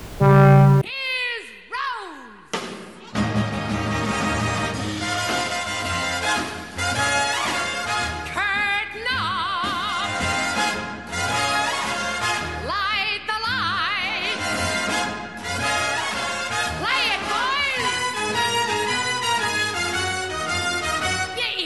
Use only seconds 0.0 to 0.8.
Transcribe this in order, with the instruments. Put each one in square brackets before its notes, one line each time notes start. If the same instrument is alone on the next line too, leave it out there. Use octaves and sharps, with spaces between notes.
[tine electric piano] C#3 [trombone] G3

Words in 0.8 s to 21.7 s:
Here's Rose! Curtain up! Light the light! Play it, boys! You